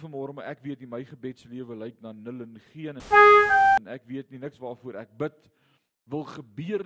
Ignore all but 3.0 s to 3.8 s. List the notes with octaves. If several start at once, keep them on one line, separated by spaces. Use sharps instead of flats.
G#4 G#5
G5